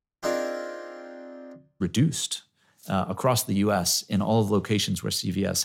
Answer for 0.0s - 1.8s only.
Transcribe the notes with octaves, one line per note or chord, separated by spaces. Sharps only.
C4 D4 D#4 F4 G#4 A#4